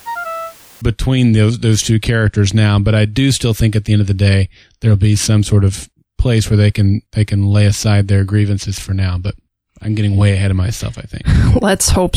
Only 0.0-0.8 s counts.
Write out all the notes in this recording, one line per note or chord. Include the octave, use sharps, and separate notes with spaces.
A#5
F5
E5